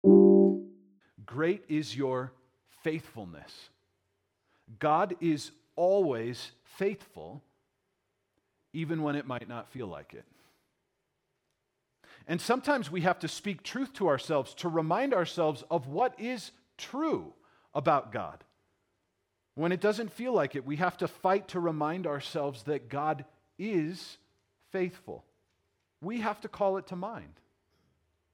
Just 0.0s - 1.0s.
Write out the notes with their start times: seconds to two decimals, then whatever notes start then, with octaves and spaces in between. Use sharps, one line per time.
0.04 G3 D4 F4